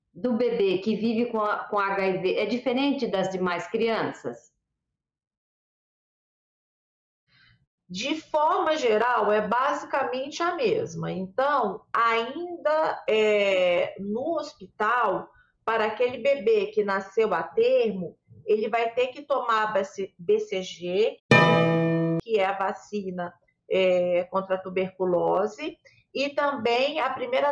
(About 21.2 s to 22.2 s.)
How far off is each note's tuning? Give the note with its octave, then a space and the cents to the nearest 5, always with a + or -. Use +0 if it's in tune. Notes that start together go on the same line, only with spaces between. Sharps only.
E3 +0 D#4 +40 D5 +40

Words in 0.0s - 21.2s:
do bebê que vive com, a, com HIV é diferente das demais crianças? De forma geral, é basicamente a mesma. Então, ainda é, no hospital, para aquele bebê que nasceu a termo, ele vai ter que tomar BCG,